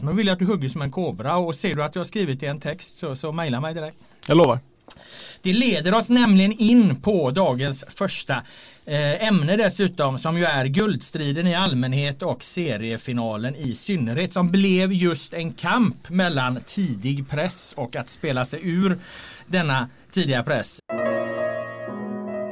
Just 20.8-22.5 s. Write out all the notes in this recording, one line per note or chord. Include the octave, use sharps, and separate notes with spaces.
A#2 A#3 C#4 E4 E5
D#5
C#5 E5
D#5
B2 G#3 B3
E5
D#5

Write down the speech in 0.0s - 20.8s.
Men vill jag att du hugger som en kobra och ser du att jag har skrivit i en text så, så mejla mig direkt. Jag lovar. Det leder oss nämligen in på dagens första Eh, ämne dessutom som ju är guldstriden i allmänhet och seriefinalen i synnerhet som blev just en kamp mellan tidig press och att spela sig ur denna tidiga press.